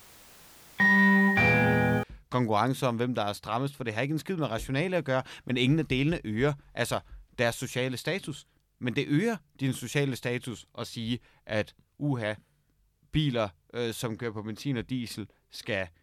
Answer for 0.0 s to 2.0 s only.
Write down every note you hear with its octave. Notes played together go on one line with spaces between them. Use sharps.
G3 A#6
E2 A#2 G#3 G5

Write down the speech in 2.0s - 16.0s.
konkurrence om, hvem der er strammest, for det har ikke en skid med rationale at gøre, men ingen af delene øger altså deres sociale status. Men det øger din sociale status at sige, at uha, biler, øh, som kører på benzin og diesel, skal